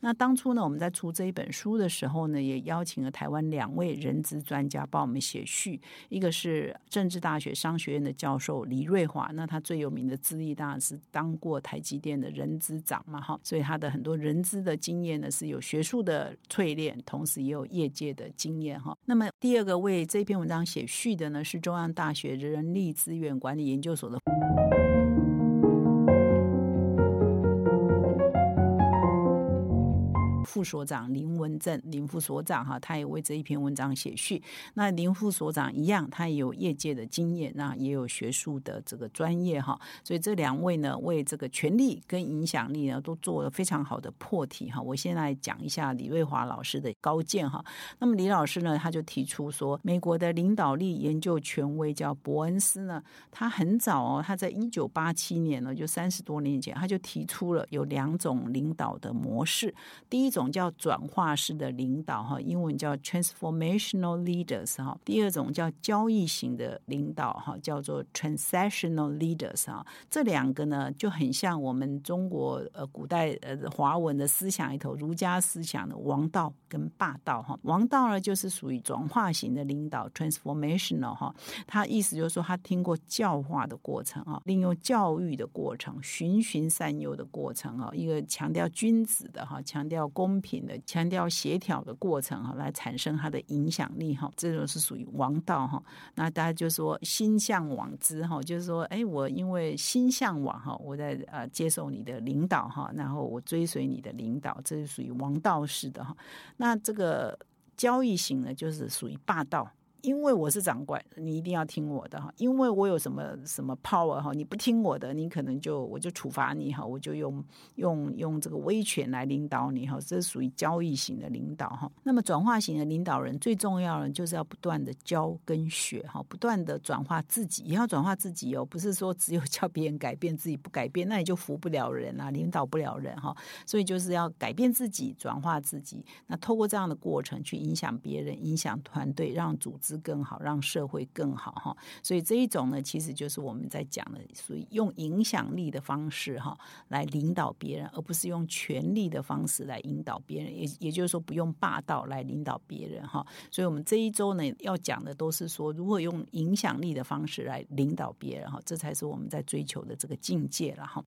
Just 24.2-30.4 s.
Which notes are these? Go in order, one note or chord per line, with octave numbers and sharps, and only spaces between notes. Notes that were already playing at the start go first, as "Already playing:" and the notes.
D#3 F5
F#5
F1
D#5
D#2 C5
A#3
D#3
A#3
D#3 G#4
A#3
F#2 C5
F#2
C4
F#2
F#2 A#4
F#2 G#4
F#2 A#4
F3 A#4
F#2 A#4
C5
C4
C#5
F#2 F5
F#2 F#5
F#2 G#5
A#5
F3 C6
C4
F#2
F#1
F#1
F#1 C6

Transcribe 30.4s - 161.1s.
副所长林文正，林副所长哈，他也为这一篇文章写序。那林副所长一样，他也有业界的经验，那也有学术的这个专业哈。所以这两位呢，为这个权力跟影响力呢，都做了非常好的破题哈。我先来讲一下李瑞华老师的高见哈。那么李老师呢，他就提出说，美国的领导力研究权威叫伯恩斯呢，他很早哦，他在一九八七年呢，就三十多年前，他就提出了有两种领导的模式，第一种。叫转化式的领导哈，英文叫 transformational leaders 哈。第二种叫交易型的领导哈，叫做 transactional leaders 哈。这两个呢就很像我们中国呃古代呃华文的思想里头儒家思想的王道跟霸道哈。王道呢就是属于转化型的领导 transformational 哈，他意思就是说他听过教化的过程啊，利用教育的过程，循循善诱的过程啊，一个强调君子的哈，强调公。公平的强调协调的过程哈，来产生它的影响力哈，这种是属于王道哈。那大家就说心向往之哈，就是说，哎，我因为心向往哈，我在呃接受你的领导哈，然后我追随你的领导，这是属于王道式的哈。那这个交易型呢，就是属于霸道。因为我是长官，你一定要听我的哈。因为我有什么什么 power 哈，你不听我的，你可能就我就处罚你哈，我就用 用用这个威权来领导你哈。这是属于交易型的领导哈。那么转化型的领导人最重要的就是要不断的教跟学哈，不断的转化自己，也要转化自己哦。不是说只有叫别人改变自己不改变，那你就服不了人啊，领导不了人哈。所以就是要改变自己，转化自己。那透过这样的过程去影响别人，影响团队，让组织。更好，让社会更好哈，所以这一种呢，其实就是我们在讲的，属于用影响力的方式哈，来领导别人，而不是用权力的方式来引导别人，也也就是说，不用霸道来领导别人哈。所以我们这一周呢，要讲的都是说，如何用影响力的方式来领导别人哈，这才是我们在追求的这个境界了哈。